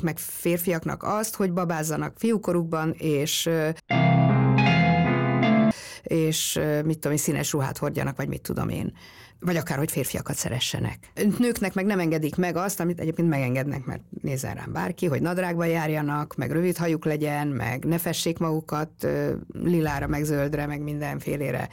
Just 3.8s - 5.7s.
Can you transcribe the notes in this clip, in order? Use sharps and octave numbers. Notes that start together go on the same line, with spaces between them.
C2 C3 E3 F5
C2 C3 G#3 C4
G#5
F2 E3 B3 F5
C3 G#3 B3 F4
D3 A3 E4 F5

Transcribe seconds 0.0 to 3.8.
meg férfiaknak azt, hogy babázzanak fiúkorukban, és,